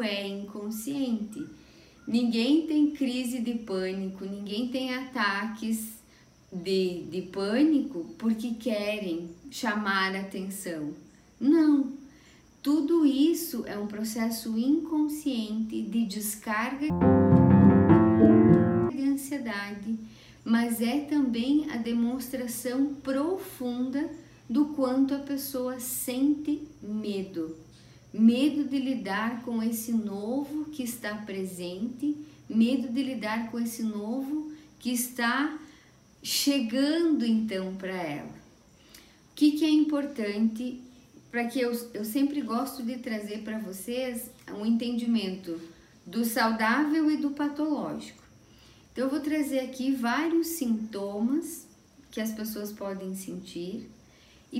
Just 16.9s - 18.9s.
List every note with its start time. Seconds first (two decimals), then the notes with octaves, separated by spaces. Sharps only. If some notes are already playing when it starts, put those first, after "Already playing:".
Already playing: F2
17.01 G2 G3 C4
17.31 F2 C3
17.50 G2
17.61 G3 C4
17.70 G2
17.89 A2 F3
18.20 A3 D#4
18.30 A#2
18.49 F3